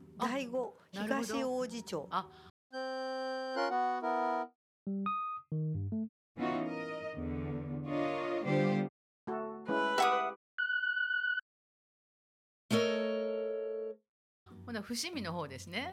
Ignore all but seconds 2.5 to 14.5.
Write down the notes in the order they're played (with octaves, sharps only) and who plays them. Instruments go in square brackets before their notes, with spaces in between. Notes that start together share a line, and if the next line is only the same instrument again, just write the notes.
[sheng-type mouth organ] C4 G6
C#4 F4 A#4 C6 F#6
B3 F#4 F#5
B3 E4 A#4
[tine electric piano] G3
D#6
D#3
G2
A3
[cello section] E3 B3 C#4 D#4 F4 F#4
A#4 D#5
E2 D3
D4 F4 A#4 C#5 D#5
D3 G3 B3 F4 G4 C5
[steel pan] A3 F#4 A4
[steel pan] G#3 C#4 E4 [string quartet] B4
[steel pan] G4 [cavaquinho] E5 F#5 D#6
[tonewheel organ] F#6
[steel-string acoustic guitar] A3 A4 A#4 C#5 D#5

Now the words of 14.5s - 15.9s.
ほな伏見の方ですね。